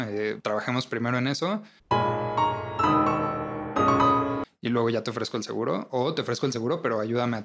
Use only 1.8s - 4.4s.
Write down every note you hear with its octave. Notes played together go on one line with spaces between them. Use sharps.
B1 A#2 G#3 G#5 B5
A#5 C#6
E6
E1 D#2 D#3 B5 D#6
C#6 E6
B1 A#2 G#3 C#4 D#6
C#6
B5 D#6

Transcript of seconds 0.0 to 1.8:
Eh, trabajemos primero en eso